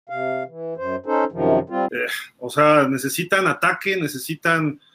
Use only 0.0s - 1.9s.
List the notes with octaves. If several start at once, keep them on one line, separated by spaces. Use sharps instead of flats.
C3 F5
E3
F#2 C5
C#4 D#4 A4 C5
F#2 C3 D#3 F3
G3 C4 F4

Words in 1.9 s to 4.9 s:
o sea, necesitan ataque, necesitan